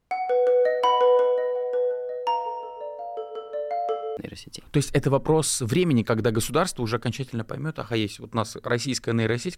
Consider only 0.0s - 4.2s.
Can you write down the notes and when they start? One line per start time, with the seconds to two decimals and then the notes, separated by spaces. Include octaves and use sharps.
0.11 F#5
0.29 B4
0.47 B4
0.65 D#5
0.83 F#5 B5
1.01 B4
1.19 B4
1.38 D#5
1.55 F#5
1.73 B4
1.91 B4
2.09 D#5
2.27 F5 A#5
2.46 A4
2.63 A4
2.81 D5
2.99 F5
3.17 A4
3.35 A4
3.53 D5
3.71 F5
3.89 A4